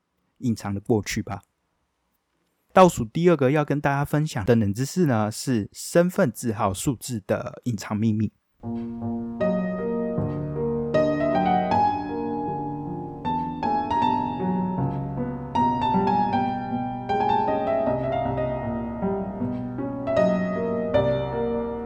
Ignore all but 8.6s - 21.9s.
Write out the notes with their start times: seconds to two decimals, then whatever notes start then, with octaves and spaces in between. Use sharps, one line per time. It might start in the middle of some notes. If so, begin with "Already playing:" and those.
8.63 A#2
9.02 A#2
9.40 F#3 D#5
9.78 A#3
10.18 D2
10.56 A#3
10.94 D3 D#5
11.20 E5
11.33 F#3 G5
11.46 F#5
11.71 F#2 G#5
12.09 A#3
12.48 D3
12.86 F3
13.24 E2 A5
13.63 A3 G#5
13.91 A#5
14.02 B2 A5
14.40 F#3
14.78 C#2
15.17 B3
15.55 B2 A#5
15.82 A5
15.94 G3
16.07 G#5
16.33 B2 G5
16.71 B2
17.09 G#3 G5
17.20 G#5
17.29 A5
17.48 C#4 D#5
17.67 E5
17.86 C2 D#5
18.03 E5
18.12 F5
18.25 C2
18.37 D#5
18.63 A#2
19.02 G3
19.40 B2
19.78 C#4
20.07 E5
20.17 F#3 D#5
20.56 A#3
20.94 C2 D5
21.33 A#3